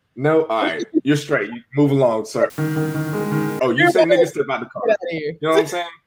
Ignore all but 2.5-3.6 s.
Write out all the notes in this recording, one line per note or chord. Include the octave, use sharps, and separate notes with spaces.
D#3
D#3
D#3
G#3
D#3